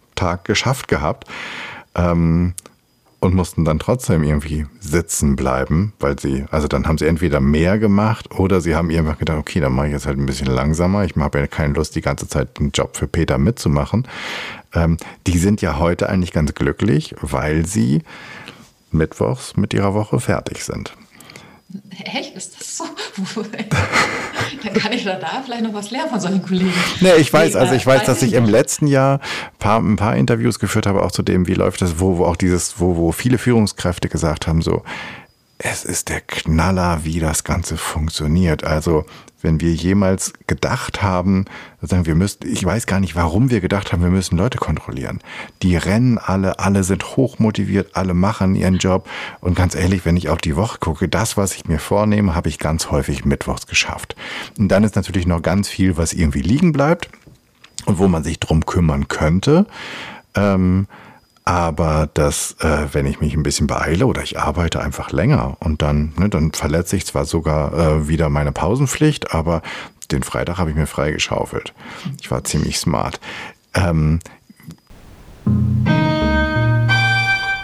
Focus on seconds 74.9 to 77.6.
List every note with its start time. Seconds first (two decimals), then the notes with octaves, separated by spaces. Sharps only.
75.47 F#2 B2 G#3
75.86 C#3 E3 A3 D#4
76.21 C#2 G#3 A#3
76.56 A#2
76.89 G5 D6